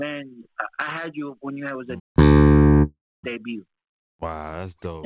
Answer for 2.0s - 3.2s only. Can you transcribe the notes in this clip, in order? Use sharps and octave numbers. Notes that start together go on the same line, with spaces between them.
D2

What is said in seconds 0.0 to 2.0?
Man, I, I had you when you had was a mm-hmm.